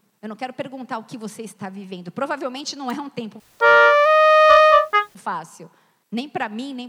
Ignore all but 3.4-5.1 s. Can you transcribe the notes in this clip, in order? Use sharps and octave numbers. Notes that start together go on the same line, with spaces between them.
A#4 D5
D#5
D5
D5
G#4